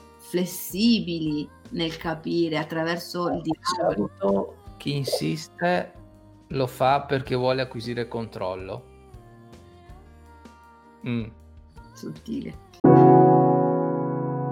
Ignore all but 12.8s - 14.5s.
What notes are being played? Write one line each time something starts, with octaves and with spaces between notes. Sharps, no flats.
C#3 E3 B3 F#4 C#5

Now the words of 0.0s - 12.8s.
flessibili nel capire attraverso il dialogo. Chi insiste lo fa perché vuole acquisire controllo. Mm. Sottile.